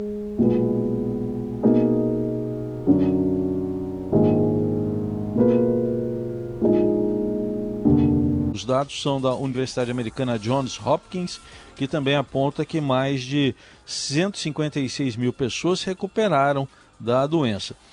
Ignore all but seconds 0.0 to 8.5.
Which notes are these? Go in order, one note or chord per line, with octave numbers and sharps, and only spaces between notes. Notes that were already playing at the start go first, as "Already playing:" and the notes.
Already playing: G#3
B1 A#2 G#3 B3
B2 A#3 D#4 G#4
F#2 D3 F#3 D4
A#1 G#2 D#3 G#3
B2 A#3 F4 G#4 B4
A#1 A#2 F3 G#3 D#4
F1 D#2 D3